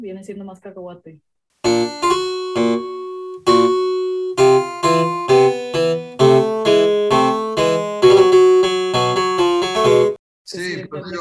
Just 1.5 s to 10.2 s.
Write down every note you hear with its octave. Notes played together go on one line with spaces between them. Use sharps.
A#2 D4
F4
F#4
A#2
A#2 F#4
C3 F4
E3 F4
C3 B3
E3
C3 A3
E3 G#3
C3 A3
E3 G#3
B2 F#3
G3
F#3
F#3
F#3
B2 F#3
F#3
F3
F#3
A3
B2 G#3